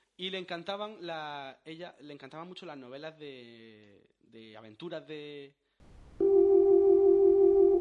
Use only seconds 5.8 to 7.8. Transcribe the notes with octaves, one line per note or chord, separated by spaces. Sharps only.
F4 G4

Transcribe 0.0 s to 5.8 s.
y le encantaban la ella le encantaban mucho las novelas de, de aventuras de,